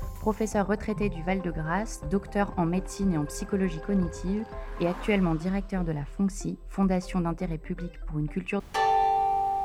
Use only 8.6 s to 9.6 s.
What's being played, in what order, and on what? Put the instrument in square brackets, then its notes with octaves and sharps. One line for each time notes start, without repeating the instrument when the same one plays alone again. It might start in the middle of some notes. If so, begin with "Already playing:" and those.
[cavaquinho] G4 A4 D5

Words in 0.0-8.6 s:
professeur retraité du Val-de-Grâce, docteur en médecine et en psychologie cognitive et actuellement directeur de la FONCI, Fondation d'intérêt public pour une culture